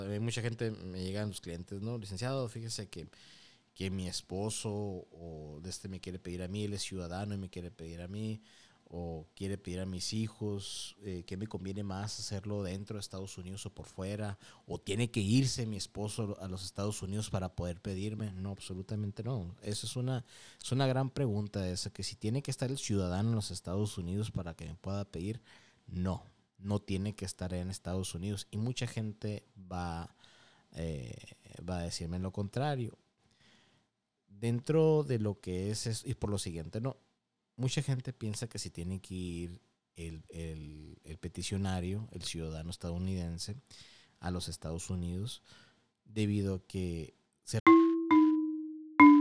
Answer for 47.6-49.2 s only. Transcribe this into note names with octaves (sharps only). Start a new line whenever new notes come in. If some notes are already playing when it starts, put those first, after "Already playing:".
E4
D#4
D4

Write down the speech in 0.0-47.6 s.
hay mucha gente, me llegan los clientes, ¿no? Licenciado, fíjese que, que mi esposo o de este me quiere pedir a mí, él es ciudadano y me quiere pedir a mí, o quiere pedir a mis hijos, eh, ¿qué me conviene más hacerlo dentro de Estados Unidos o por fuera? ¿O tiene que irse mi esposo a los Estados Unidos para poder pedirme? No, absolutamente no. Esa es una, es una gran pregunta esa, que si tiene que estar el ciudadano en los Estados Unidos para que me pueda pedir, no, no tiene que estar en Estados Unidos. Y mucha gente va, eh, va a decirme lo contrario. Dentro de lo que es, y por lo siguiente, no, mucha gente piensa que si tiene que ir el, peticionario, el ciudadano estadounidense, a los Estados Unidos, debido a que se